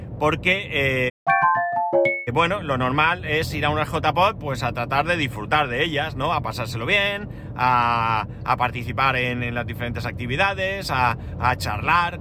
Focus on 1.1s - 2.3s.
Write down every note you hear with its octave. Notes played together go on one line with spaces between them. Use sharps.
F5 G5 C#6 G6 A6 D7
A5 C6 G6
F5 A6
F5 A5
F4 C#5 D#5 G#5
C#7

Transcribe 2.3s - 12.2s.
eh, bueno, lo normal es ir a unas JPOD pues a tratar de disfrutar de ellas, ¿no? A pasárselo bien, a, participar en, las diferentes actividades, a, charlar